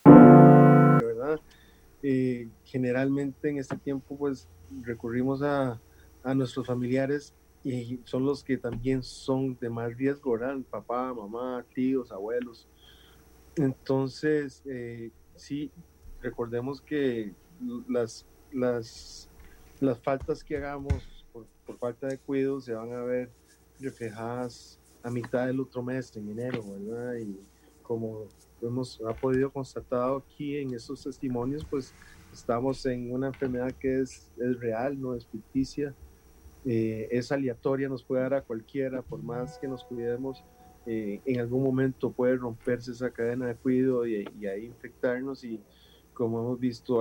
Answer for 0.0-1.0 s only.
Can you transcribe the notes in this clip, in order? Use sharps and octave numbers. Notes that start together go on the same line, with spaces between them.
D3 F3 B3 F4